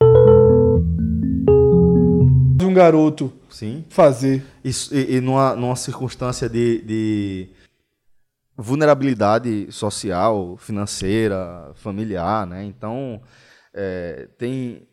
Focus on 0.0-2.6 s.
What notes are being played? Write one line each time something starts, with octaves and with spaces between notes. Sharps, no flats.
B2 A4
B4
G#3 A4
B3
E3
A3
C4
C3 G#4
F3
B3
C3